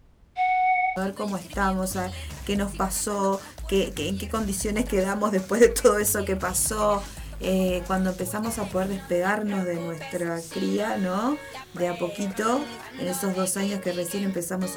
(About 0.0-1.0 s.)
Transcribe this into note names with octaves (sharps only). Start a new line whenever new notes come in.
F#5